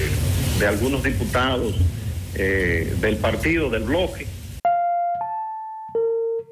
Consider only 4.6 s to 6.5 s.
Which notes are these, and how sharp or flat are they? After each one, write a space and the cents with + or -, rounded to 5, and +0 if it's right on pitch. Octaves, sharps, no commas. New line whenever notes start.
F5 -5
A5 -5
A#4 -35